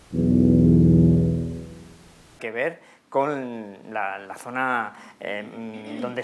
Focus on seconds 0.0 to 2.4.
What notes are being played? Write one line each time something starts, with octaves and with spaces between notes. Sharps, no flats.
B1 E2